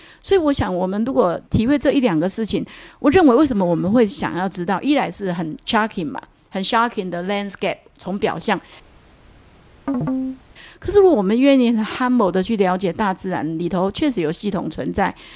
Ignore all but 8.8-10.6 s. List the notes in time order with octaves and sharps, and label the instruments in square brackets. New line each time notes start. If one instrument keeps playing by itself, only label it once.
[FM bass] C#4
B3
D#3
C4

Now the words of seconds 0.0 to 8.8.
所以我想，我们如果体会这一两个事情，我认为为什么我们会想要知道，一来是很 shocking 嘛，很 shocking 的 landscape 从表象。